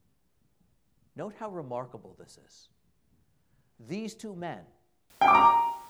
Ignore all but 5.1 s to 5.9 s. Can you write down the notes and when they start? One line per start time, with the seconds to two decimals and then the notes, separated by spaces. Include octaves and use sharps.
5.21 G5
5.28 D6
5.35 A#5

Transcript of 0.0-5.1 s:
Note how remarkable this is. These two men,